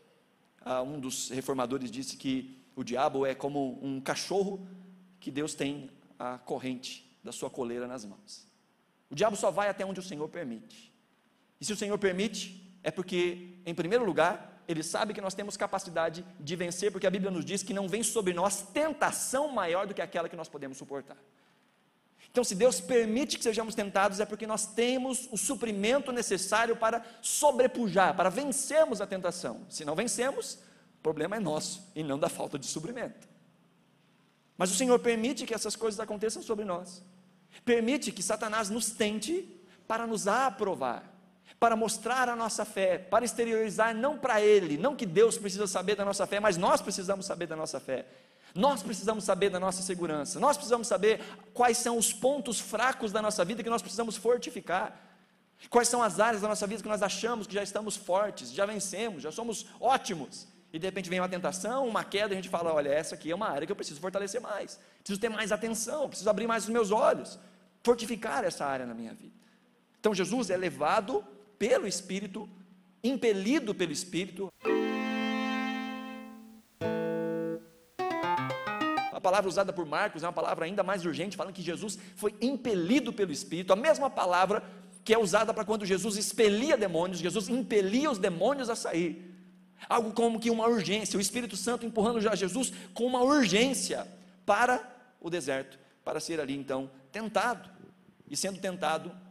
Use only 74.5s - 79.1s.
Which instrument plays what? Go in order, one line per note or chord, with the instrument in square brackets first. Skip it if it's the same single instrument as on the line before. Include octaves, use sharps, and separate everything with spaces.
[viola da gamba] A3 C4 C5 [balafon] D#4 F#4 A4
[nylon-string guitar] E3 A3
[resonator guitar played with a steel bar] F#4
E4
F3
C3
C5
G#3
D#4
G5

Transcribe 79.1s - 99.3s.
A palavra usada por Marcos é uma palavra ainda mais urgente, falando que Jesus foi impelido pelo Espírito. A mesma palavra que é usada para quando Jesus expelia demônios, Jesus impelia os demônios a sair. Algo como que uma urgência, o Espírito Santo empurrando já Jesus com uma urgência para o deserto, para ser ali então tentado. E sendo tentado,